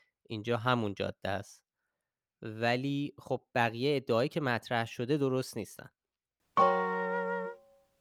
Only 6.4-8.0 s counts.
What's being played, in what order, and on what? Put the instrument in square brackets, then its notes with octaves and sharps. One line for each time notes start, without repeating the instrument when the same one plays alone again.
[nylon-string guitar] F#3 [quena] A#4 [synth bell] C#5 G5 C6 [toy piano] C#6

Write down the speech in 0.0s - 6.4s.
اینجا همون جاده است. ولی خب بقیه ادعایی که مطرح شده درست نیستن.